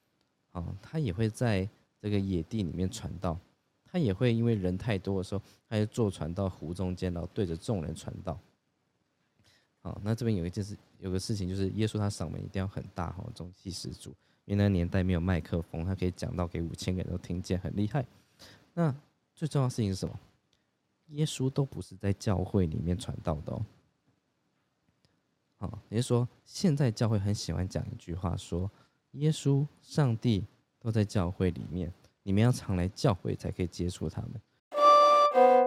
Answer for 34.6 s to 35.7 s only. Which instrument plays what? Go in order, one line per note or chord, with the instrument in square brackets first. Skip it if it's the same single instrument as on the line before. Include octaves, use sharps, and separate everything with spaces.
[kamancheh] D5 D6
B3 C5